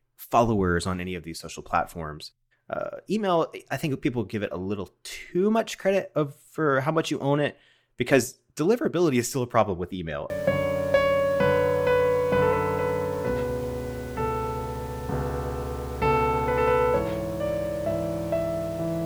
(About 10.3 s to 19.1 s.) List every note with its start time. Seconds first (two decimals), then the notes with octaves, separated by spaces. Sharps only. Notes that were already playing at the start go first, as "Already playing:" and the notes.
Already playing: F#2 D3 C#5 D5
10.47 F#2 D3 C#5
10.94 C#5
11.40 F#2 D3 B4
11.87 B4
12.32 F#2 D3 B4
12.42 A4
12.53 B4
12.79 B4
13.25 C#2 B2 B4
14.17 C#2 B2 A4
15.09 C#2 B2
16.02 C#2 B2 A4
16.48 B4
16.58 A4
16.67 B4
16.94 G#2 E3 C#5
17.40 D5
17.86 G#2 E3 E5
18.32 E5
18.79 E3